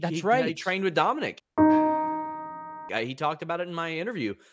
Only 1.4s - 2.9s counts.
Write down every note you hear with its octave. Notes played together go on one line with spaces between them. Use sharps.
D#4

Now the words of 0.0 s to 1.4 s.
That's he- right. He trained with Dominic.